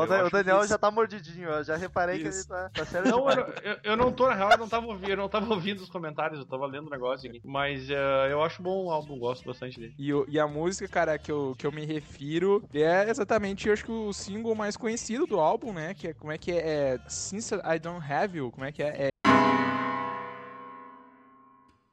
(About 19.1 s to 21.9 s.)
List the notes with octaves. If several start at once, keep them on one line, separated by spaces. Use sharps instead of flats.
G2 C3 G#3 B3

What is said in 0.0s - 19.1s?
o, Eu Da- o Daniel isso. já tá mordidinho, ó. Já reparei que ele Isso. tá, tá sério Não, eu, eu, eu não tô, na real, eu não tava ouvindo, eu não tava ouvindo os comentários, eu tava lendo o negócio aqui. Mas eh, eu acho bom o álbum, gosto bastante dele. E, e a música, cara, que eu, que eu me refiro é exatamente, eu acho que o single mais conhecido do álbum, né? Que é, como é que é? é Since I Don't Have You, como é que é?